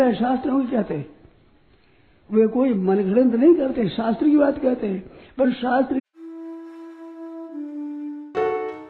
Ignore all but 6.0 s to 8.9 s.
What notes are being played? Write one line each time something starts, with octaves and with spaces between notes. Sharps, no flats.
E4
D4
D#4 F#4 A4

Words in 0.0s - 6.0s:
रहे हैं, शास्त्रों की कहते हैं। वे कोई मन ग्रंथ नहीं करते, शास्त्र की बात कहते हैं। पर शास्त्र